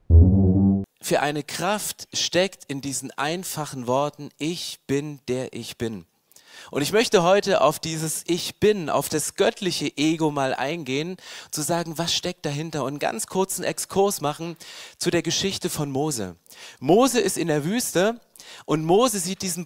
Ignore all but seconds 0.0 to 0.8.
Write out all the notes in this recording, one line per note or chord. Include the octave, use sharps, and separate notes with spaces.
E2
F#2
G2
F#2
G2